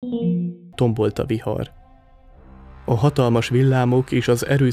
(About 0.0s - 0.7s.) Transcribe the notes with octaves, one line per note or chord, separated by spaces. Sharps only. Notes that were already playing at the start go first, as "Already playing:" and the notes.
B3
A#3
F3